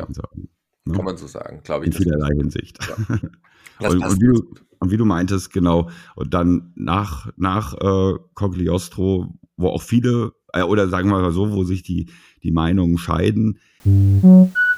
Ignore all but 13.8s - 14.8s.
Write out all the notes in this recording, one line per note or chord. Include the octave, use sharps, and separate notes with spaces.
G2
F#3
F#6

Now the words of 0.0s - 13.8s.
man sagen. Ne? Kann man so sagen, glaube ich. In vielerlei Hinsicht. Ja. und, und, wie du, und, wie du, meintest, genau. Und dann nach, nach äh, Cogliostro, wo auch viele, äh, oder sagen wir mal so, wo sich die, die Meinungen scheiden,